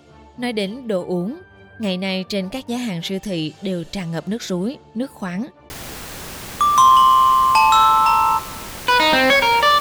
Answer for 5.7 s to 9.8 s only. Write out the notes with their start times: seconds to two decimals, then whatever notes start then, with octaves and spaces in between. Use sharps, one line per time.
6.61 D6
6.78 C6
6.97 F#7
7.55 A5
7.72 E6
8.06 A#5
8.88 B4
9.00 D#4
9.13 C4
9.30 C#5
9.42 A#4
9.63 D5